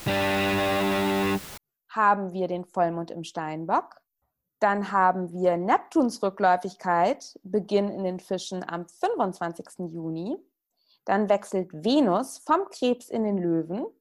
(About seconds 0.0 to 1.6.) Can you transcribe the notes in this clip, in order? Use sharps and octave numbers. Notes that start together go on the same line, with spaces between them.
G3 D4